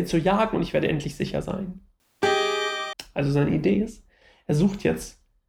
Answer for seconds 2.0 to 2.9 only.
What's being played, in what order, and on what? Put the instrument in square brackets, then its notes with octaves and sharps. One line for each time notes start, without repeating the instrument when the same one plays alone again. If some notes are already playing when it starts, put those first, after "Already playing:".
[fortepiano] G4 [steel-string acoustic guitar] G#4 [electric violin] D#5 D6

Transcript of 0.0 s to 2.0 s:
zu jagen und ich werde endlich sicher sein.